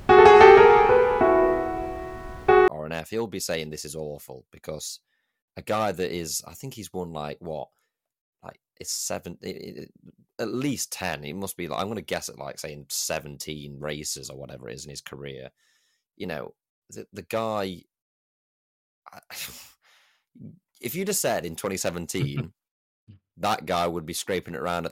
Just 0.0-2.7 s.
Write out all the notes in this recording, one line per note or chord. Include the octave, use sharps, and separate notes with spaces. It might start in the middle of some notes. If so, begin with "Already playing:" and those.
F#4 G#4
A4
F#4 G#4
G4 A4
G#4 A#4
A4 B4
E4 F#4
F#4 G#4